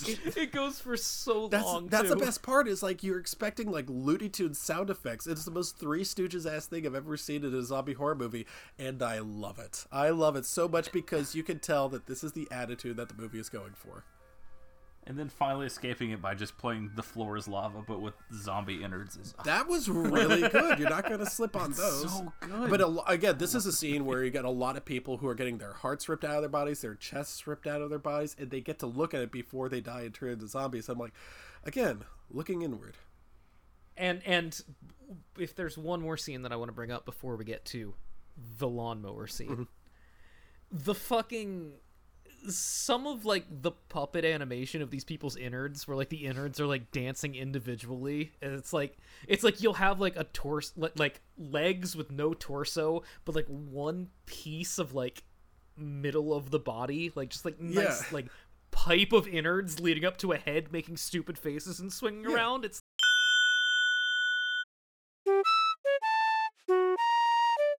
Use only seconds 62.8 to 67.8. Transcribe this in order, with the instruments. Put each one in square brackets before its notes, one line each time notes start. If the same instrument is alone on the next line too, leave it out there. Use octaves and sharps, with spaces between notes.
[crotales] F#6 G7
[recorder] G4
E6
C#5
A5
F#4
A#5
D5